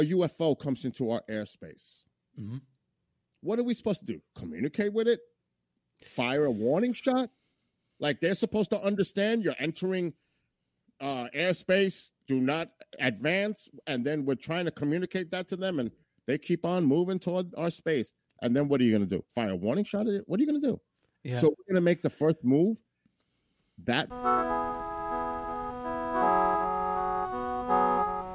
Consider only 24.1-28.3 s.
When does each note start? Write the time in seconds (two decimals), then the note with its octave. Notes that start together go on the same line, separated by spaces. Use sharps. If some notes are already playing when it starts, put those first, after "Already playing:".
Already playing: B3
24.24 F#4 A4
24.36 E4
24.49 G#4
24.73 E4
25.10 B3
25.47 B3
25.84 E4
26.14 F#4
26.21 F#3 G#4
26.58 F#3
26.96 F#4
27.32 B3
27.69 F#3 G#4
28.06 F#3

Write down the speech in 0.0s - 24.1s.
ufo comes into our airspace. Mhm. what are we supposed to do? Communicate with it? Fire a warning shot? Like they're supposed to understand you're entering uh airspace do not advance and then we're trying to communicate that to them and they keep on moving toward our space and then what are you going to do fire a warning shot at it what are you going to do Yeah. so we're going to make the first move, that